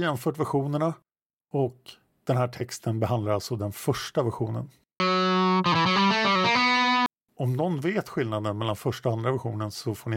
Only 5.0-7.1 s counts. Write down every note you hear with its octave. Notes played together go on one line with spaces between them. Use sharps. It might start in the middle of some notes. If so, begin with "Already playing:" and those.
Already playing: F#3
F3
D#3
E3
F#3
G3
A3
G3
F#3
A#3
B3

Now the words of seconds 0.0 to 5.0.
jämfört versionerna och den här texten behandlar alltså den första versionen.